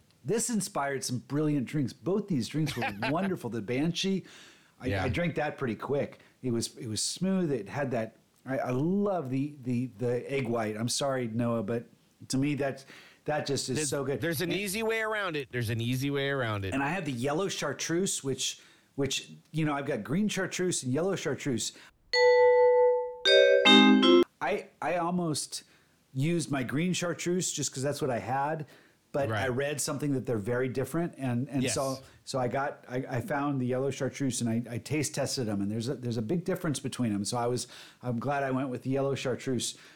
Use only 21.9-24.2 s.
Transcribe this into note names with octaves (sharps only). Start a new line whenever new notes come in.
B4 A5
G4 B4 C#5 D#5
G#3 C4 D#4 G4
C4 E4 F4 C5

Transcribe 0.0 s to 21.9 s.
this inspired some brilliant drinks. Both these drinks were wonderful. The Banshee, I, Yeah. I drank that pretty quick. It was it was smooth. It had that. I, I love the the the egg white. I'm sorry, Noah, but to me that that just is there's, so good. There's an And- easy way around it. There's an easy way around it. and I have the yellow chartreuse, which which you know I've got green chartreuse and yellow chartreuse.